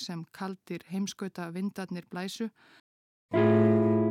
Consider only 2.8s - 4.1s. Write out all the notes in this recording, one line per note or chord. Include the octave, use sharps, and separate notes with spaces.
A2 E4 F4 G#4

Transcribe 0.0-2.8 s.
sem kaldir heimskauta vindarnir blæsu